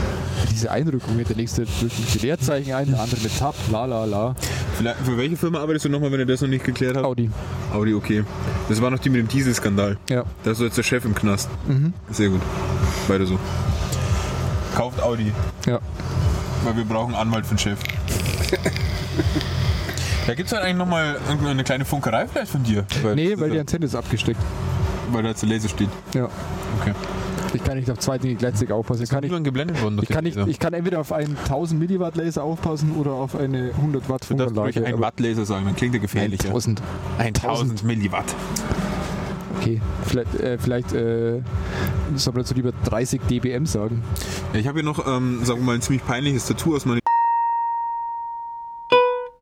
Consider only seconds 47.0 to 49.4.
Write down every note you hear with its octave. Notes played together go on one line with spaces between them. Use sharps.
A#5
B4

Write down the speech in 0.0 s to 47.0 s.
Diese Einrückung mit der nächste drückt mit Leerzeichen ein, der andere mit Tab, la la la. Für welche Firma arbeitest du nochmal, wenn ihr das noch nicht geklärt habt? Audi. Audi, okay. Das war noch die mit dem Dieselskandal. Ja. Da ist so jetzt der Chef im Knast. Sehr gut. Weiter so. Kauft Audi, Ja. weil wir brauchen einen Anwalt für den Chef. Da gibt es halt eigentlich nochmal eine kleine Funkerei vielleicht von dir. Weil Nee, weil die Antenne ist abgesteckt. weil da jetzt der Laser steht. Ja. Okay. Ich kann nicht auf zwei Dinge gleichzeitig aufpassen. Ich kann, nicht, geblendet worden. ich, kann nicht, ich kann entweder auf einen 1000 Milliwatt Laser aufpassen oder auf eine 100 Watt Du darfst ruhig Funkanlage. ein Watt Laser sagen, dann klingt der gefährlicher. 1000. 1000 Milliwatt. Okay, vielleicht, äh, vielleicht äh, soll man dazu lieber 30 dBm sagen. Ja, ich habe hier noch, ähm, sagen wir mal, ein ziemlich peinliches Tattoo aus meiner